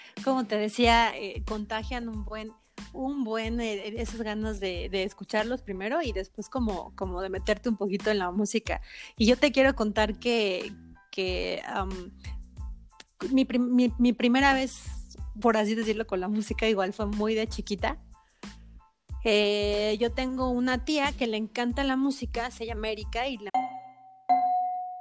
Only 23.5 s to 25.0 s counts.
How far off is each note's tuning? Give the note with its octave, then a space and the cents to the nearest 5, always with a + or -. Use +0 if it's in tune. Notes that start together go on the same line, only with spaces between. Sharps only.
F#5 +40
F#5 -25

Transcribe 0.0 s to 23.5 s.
como te decía, eh, contagian un buen, un buen, eh, esas ganas de, de, escucharlos primero y después como, como de meterte un poquito en la música. Y yo te quiero contar que, que mi, mi, mi primera vez, por así decirlo, con la música igual fue muy de chiquita. Eh, yo tengo una tía que le encanta la música, se llama Erika y le